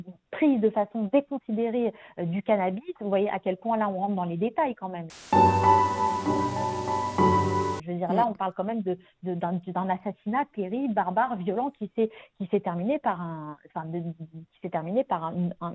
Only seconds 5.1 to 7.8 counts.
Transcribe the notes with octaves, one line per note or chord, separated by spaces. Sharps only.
G2 F#3 B3 A5
B5
B1 B2 G3 D4 B5
A5
B5
G2 D3 F#3 B5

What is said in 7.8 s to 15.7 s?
Je veux dire, là mm. on parle quand même de, d'un, assassinat terrible, barbare, violent qui s'est qui s'est terminé par un, enfin, qui s'est terminé par une